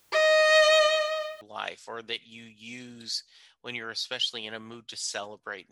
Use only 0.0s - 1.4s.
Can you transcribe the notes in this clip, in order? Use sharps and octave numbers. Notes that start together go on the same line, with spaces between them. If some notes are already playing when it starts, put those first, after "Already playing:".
D#5